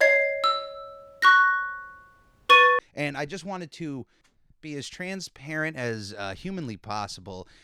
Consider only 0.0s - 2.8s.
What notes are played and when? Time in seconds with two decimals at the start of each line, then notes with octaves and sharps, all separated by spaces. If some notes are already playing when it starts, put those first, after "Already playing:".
0.01 C#5 D#5 G#6 C7
0.44 E6
1.22 C#6 F#6 A#6
2.49 B4 C#6 A6 D#7